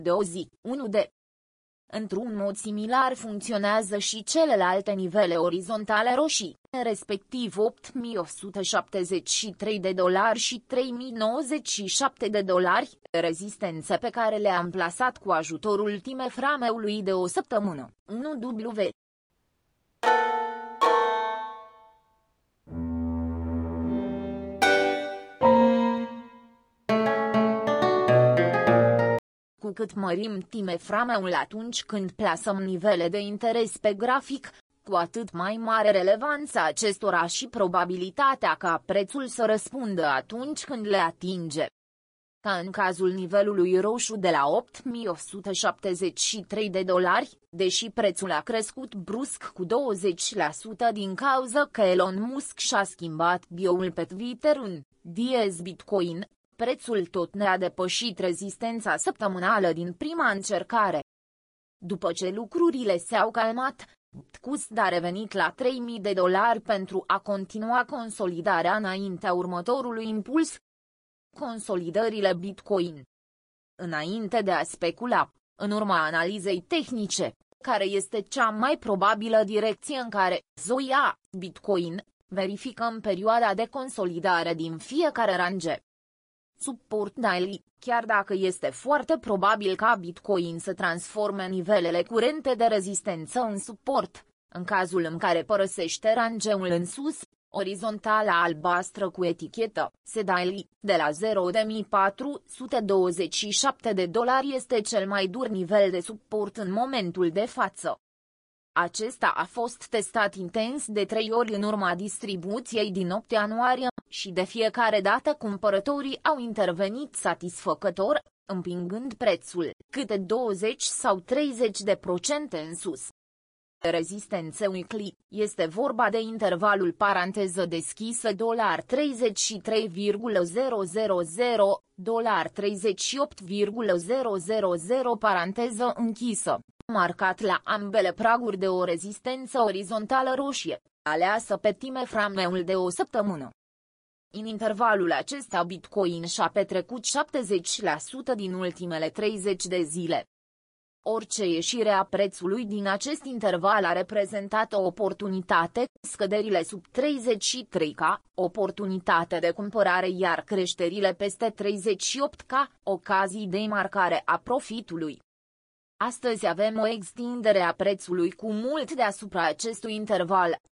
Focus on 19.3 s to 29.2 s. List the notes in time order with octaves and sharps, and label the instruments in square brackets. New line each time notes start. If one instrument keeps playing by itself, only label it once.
[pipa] A#3 B3 A4 F#5
A3 B3 A#4 C#6
[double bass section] E2
[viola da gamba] G3
[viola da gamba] D4 G4 B4 [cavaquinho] F#5 G5
[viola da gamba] A#3 [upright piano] C5 A#5 B5
[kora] A3
C#4
A3
D4
F#4
B2
F3
G#4
A#2
A#4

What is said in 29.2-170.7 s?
Cu cât mărim timeframeul atunci când plasăm nivele de interes pe grafic, cu atât mai mare relevanța acestora și probabilitatea ca prețul să răspundă atunci când le atinge. Ca în cazul nivelului roșu de la 8173 de dolari, deși prețul a crescut brusc cu 20% din cauza că Elon Musk și-a schimbat bioul pe Twitter în Diez Bitcoin, prețul tot ne-a depășit rezistența săptămânală din prima încercare. După ce lucrurile s-au calmat, Cust a revenit la 3000 de dolari pentru a continua consolidarea înaintea următorului impuls. Consolidările Bitcoin. Înainte de a specula, în urma analizei tehnice, care este cea mai probabilă direcție în care Zoia, Bitcoin, verificăm perioada de consolidare din fiecare range. Support daily, chiar dacă este foarte probabil ca Bitcoin să transforme nivelele curente de rezistență în suport, în cazul în care părăsește rangeul în sus, orizontala albastră cu etichetă, Sedaily, de la 0.427 de dolari este cel mai dur nivel de suport în momentul de față. Acesta a fost testat intens de trei ori în urma distribuției din 8 ianuarie și de fiecare dată cumpărătorii au intervenit satisfăcător, împingând prețul, câte 20 sau 30 de procente în sus. Rezistență weekly, este vorba de intervalul paranteză deschisă dolar 33,000, dolar 38,000 paranteză închisă, marcat la ambele praguri de o rezistență orizontală roșie, aleasă pe time frameul de o săptămână. În intervalul acesta Bitcoin și-a petrecut 70% din ultimele 30 de zile. Orice ieșire a prețului din acest interval a reprezentat o oportunitate, scăderile sub 33K, oportunitate de cumpărare iar creșterile peste 38K, ocazii de marcare a profitului. Astăzi avem o extindere a prețului cu mult deasupra acestui interval,